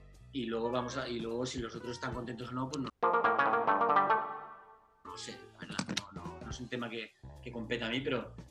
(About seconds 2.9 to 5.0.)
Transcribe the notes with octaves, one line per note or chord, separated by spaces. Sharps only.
F3 A#3
A#3
A2 A#3
C#3 C#4
A2
A#3
G2 A3
A#3
D3
G3 G4
A3 A4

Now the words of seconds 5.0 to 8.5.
lo sé. No, no, es un tema que, que compete a mí, pero